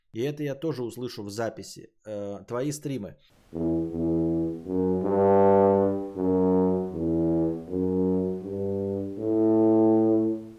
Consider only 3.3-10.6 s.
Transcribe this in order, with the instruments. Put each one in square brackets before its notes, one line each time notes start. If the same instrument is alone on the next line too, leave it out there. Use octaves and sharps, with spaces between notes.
[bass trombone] E2
E2
F#2
G2
F#2
E2
F#2
G2
A2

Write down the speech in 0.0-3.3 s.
И это я тоже услышу в записи. Э, твои стримы.